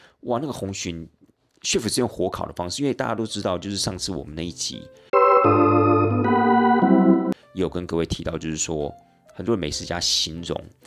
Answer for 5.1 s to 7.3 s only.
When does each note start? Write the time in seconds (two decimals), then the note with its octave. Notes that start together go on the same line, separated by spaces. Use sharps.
5.13 G4 B4 C#5 C6 E6
5.44 G#2 D4 F4 A4 D#6
6.11 B3
6.24 A#3 G4 F#5 B5
6.82 F#3 G3 C4 E4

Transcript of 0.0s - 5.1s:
哇，那个红鲟。Chef 是用火烤的方式，因为大家都知道，就是上次我们那一集